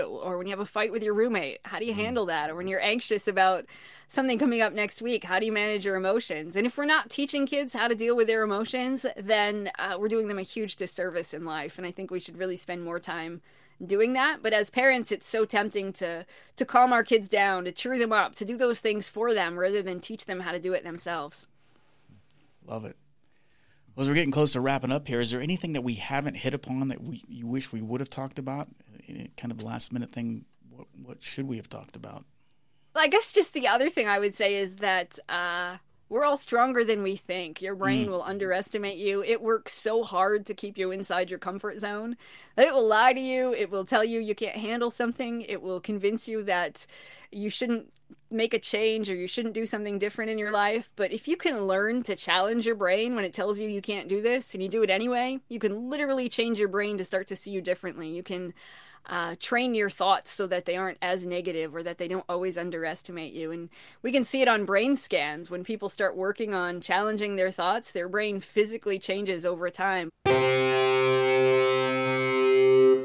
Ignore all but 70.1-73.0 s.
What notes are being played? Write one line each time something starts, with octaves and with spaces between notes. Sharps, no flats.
G4 C5